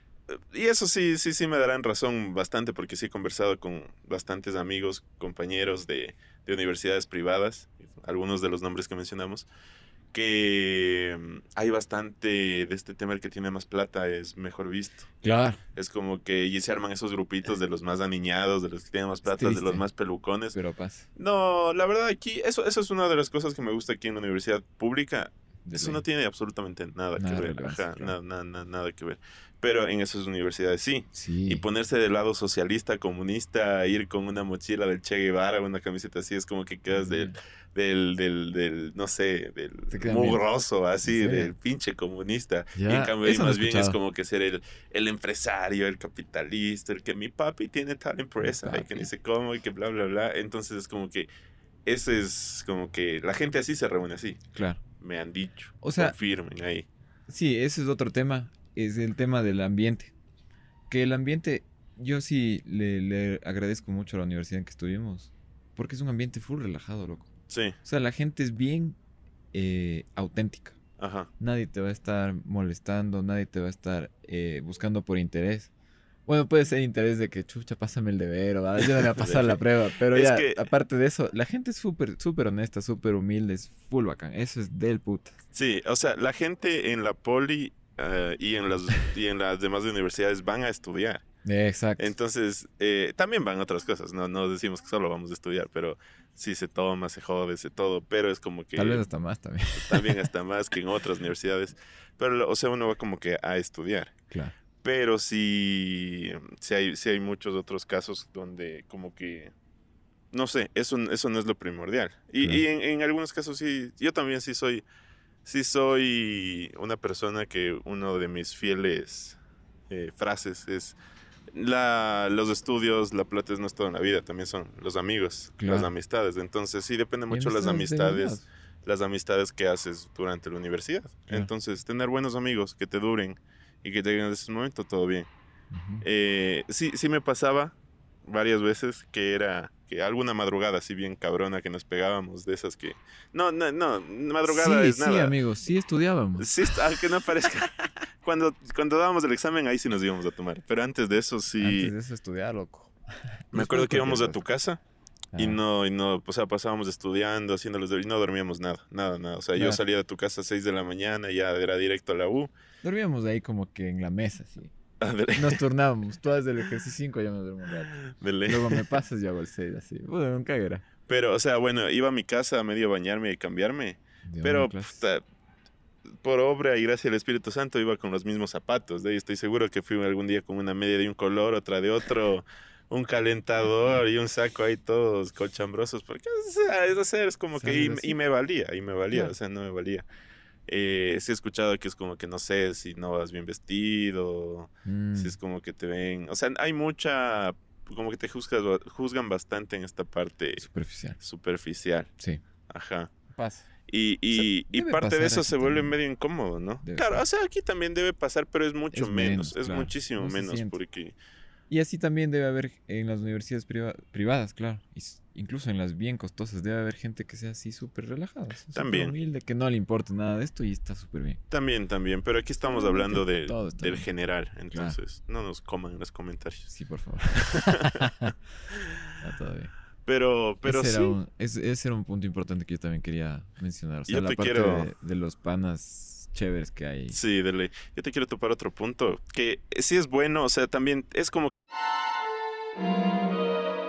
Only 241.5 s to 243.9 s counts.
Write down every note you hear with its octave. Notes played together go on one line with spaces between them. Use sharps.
F#5 A5 A#5 C6 E6 F#6
A4
F#3 G3 B3 E4 F4 A#4
C#4 E4 A#4 B4 D#5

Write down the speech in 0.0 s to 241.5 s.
Y eso sí, sí, sí me darán razón bastante, porque sí he conversado con bastantes amigos, compañeros de, de universidades privadas, algunos de los nombres que mencionamos, que mm, hay bastante de este tema, el que tiene más plata es mejor visto. Claro. Es como que y se arman esos grupitos de los más aniñados, de los que tienen más plata, de los más pelucones. Pero pasa. No, la verdad aquí, eso, eso es una de las cosas que me gusta aquí en la universidad pública. Eso no tiene absolutamente nada, Nada que ver. Ajá, claro. nada, nada, nada que ver. Pero en esas universidades sí. Sí. Y ponerse del lado socialista, comunista, ir con una mochila del Che Guevara, una camiseta así, es como que quedas del, del, del, del, no sé, del mugroso, así, del pinche comunista. Ya, y en cambio ahí más bien es como que ser el, el empresario, el capitalista, el que mi papi tiene tal empresa y que ni sé cómo y que bla, bla, bla. Entonces es como que ese es como que la gente así se reúne así, Claro. Me han dicho. O sea- confirmen ahí. Sí, ese es otro tema, es el tema del ambiente. Que el ambiente, yo sí le, le agradezco mucho a la universidad en que estuvimos, porque es un ambiente full relajado, loco. Sí, O sea, la gente es bien eh, auténtica. ajá. Nadie te va a estar molestando, nadie te va a estar eh, buscando por interés. Bueno, puede ser interés de que, chucha, pásame el deber o ayúdame a pasar la prueba. Pero Es ya, que- aparte de eso, la gente es súper, súper honesta, súper humilde, es full bacán. Eso es del puta. Sí, o sea, la gente en la poli eh, y, en las, y en las demás universidades van a estudiar. Exacto. Entonces, eh, también van otras cosas, no, no decimos que solo vamos a estudiar, pero sí se toma, se jode, se todo, pero es como que Tal vez hasta más también. también hasta más que en otras universidades. Pero, o sea, uno va como que a estudiar. Claro. Pero sí, sí hay, sí hay muchos otros casos donde como que, no sé, eso, eso no es lo primordial. Y, Claro. y en, en algunos casos sí, yo también sí soy, sí soy una persona que uno de mis fieles eh, frases es, la, los estudios, la plata no es toda la vida, también son los amigos, Claro. las amistades. Entonces sí depende mucho las amistades las amistades que haces durante la universidad. Claro. Entonces, tener buenos amigos que te duren y que te lleguen en ese momento, todo bien. Ujú. Eh, sí, sí me pasaba varias veces que era que alguna madrugada así bien cabrona que nos pegábamos de esas que... No, no, no, madrugada sí, es sí, nada. amigos, sí estudiábamos. Sí, aunque no parezca. cuando, cuando dábamos el examen ahí sí nos íbamos a tomar. Pero antes de eso sí... Antes de eso estudiar, loco. Me acuerdo que íbamos a tu casa Y Ah, no, y no, o sea, pasábamos estudiando, haciendo los y no dormíamos nada, nada, nada. O sea, yo salía de tu casa a 6 de la mañana, ya era directo a la U. Dormíamos ahí como que en la mesa, sí. Nos turnábamos. Tú haces el ejercicio 5, yo me duermo un rato. Luego me pasas y yo hago el 6, así. Bueno, nunca era. Pero, o sea, bueno, iba a mi casa a medio bañarme y cambiarme. De pero, puta, por obra y gracia del Espíritu Santo, iba con los mismos zapatos. De ahí estoy seguro que fui algún día con una media de un color, otra de otro, un calentador y un saco ahí todos cochambrosos. Porque, o sea, es, hacer, es como que. Y, me valía, y me valía, Claro. o sea, no me valía. Eh, sí he escuchado que es como que no sé si no vas bien vestido, Mm, si es como que te ven. O sea, hay mucha. Como que te juzgas, juzgan bastante en esta parte Superficial. superficial. Sí. Ajá. Pasa. Y, y, O sea, y debe parte de eso se vuelve medio incómodo, ¿no? Debe claro, o sea, aquí también debe pasar, pero es mucho Es menos, menos, es claro. muchísimo No menos, porque Y así también debe haber en las universidades priva- privadas, claro. Y, incluso en las bien costosas debe haber gente que sea así súper relajada. También. humilde, que no le importa nada de esto y está súper bien. También, también, pero aquí estamos hablando de, del bien. general, entonces no nos coman en los comentarios. Sí, por favor. Todo bien. Pero, pero ese, sí, era un, ese, ese era un punto importante que yo también quería mencionar. O sea, Yo la te parte quiero- de, de los panas chéveres que hay. sí, de ley. Yo te quiero topar otro punto, que sí es bueno, o sea, también es como